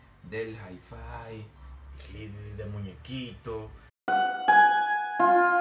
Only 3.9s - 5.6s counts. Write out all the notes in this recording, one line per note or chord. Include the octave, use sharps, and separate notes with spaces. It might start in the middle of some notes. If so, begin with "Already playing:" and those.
F#5
G#5
F4